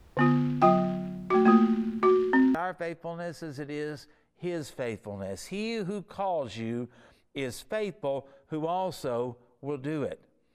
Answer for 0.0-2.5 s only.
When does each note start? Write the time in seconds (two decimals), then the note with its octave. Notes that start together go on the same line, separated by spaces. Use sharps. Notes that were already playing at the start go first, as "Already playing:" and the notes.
0.17 D3 B3 F4
0.62 F#3 F4 G5
1.30 A3 F#4
1.46 A3 A#3 F4
2.03 F#4
2.33 C4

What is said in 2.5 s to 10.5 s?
our faithfulness as it is His faithfulness. He who calls you is faithful, who also will do it.